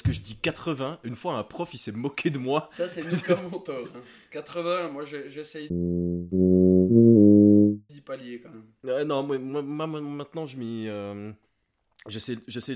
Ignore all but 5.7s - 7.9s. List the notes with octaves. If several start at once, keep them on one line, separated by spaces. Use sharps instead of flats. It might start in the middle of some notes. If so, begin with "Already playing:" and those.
Already playing: F2
F#2
A#2
G#2